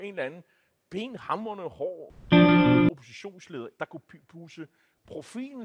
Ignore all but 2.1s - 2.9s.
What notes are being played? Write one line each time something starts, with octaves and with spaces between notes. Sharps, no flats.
F3 D4
F3
B2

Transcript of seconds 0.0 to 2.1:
en eller anden benhamrende hård